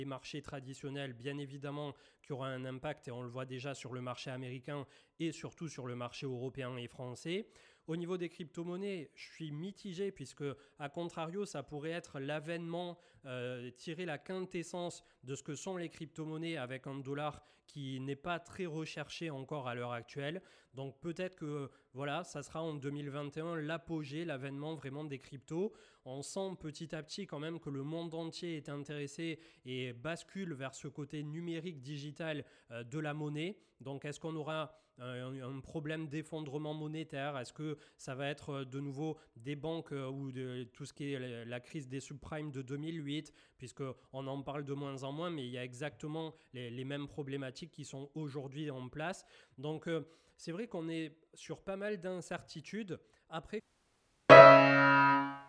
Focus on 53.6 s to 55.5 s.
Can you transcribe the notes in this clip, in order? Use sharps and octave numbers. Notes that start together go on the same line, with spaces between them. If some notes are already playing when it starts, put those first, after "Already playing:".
C#3 C#5 D#5 E5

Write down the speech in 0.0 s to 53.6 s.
marchés traditionnels, bien évidemment qu'il y aura un impact et on le voit déjà sur le marché américain et surtout sur le marché européen et français. Au niveau des crypto-monnaies, je suis mitigé puisque, à contrario, ça pourrait être l'avènement, euh, tirer la quintessence de ce que sont les crypto-monnaies avec un dollar qui n'est pas très recherché encore à l'heure actuelle. Donc peut-être que voilà, ça sera en 2021 l'apogée, l'avènement vraiment des cryptos. On sent petit à petit quand même que le monde entier est intéressé et bascule vers ce côté numérique digital euh, de la monnaie. Donc est-ce qu'on aura un, problème d'effondrement monétaire? Est-ce que ça va être euh, de nouveau des banques euh, ou de tout ce qui est la crise des subprimes de 2008 Puisqu'on en parle de moins en moins, mais il y a exactement les, mêmes problématiques qui sont aujourd'hui en place. Donc euh, c'est vrai qu'on est sur pas mal d'incertitudes. Après,